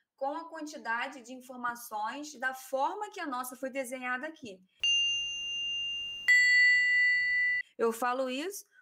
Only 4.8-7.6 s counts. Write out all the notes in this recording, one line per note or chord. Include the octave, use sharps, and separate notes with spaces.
F7
B6